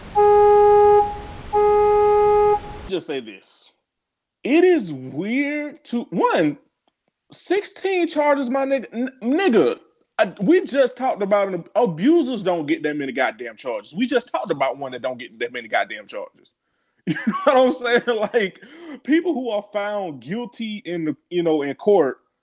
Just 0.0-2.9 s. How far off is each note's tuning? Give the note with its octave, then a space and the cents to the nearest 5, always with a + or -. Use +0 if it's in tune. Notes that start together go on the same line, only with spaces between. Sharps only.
G#4 -5
G#4 +5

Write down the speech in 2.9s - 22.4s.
just say this. It is weird to one 16 charges, my nigga. N- nigga, I, we just talked about it. Abusers don't get that many goddamn charges. We just talked about one that don't get that many goddamn charges. You know what I'm saying? Like people who are found guilty in the you know in court,